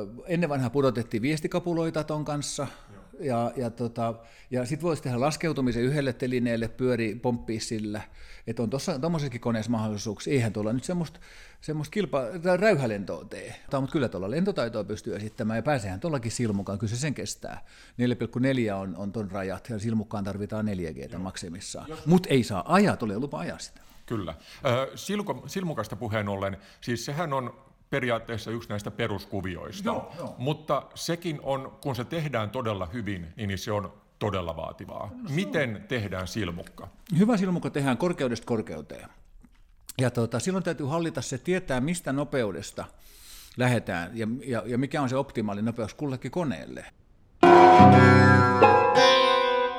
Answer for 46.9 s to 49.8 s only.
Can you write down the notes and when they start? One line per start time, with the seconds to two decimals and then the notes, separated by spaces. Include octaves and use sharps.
47.43 F2 G#2 F4
47.79 G2 C3
47.92 B2
48.62 A#4 C5 G#5
48.95 B3 C4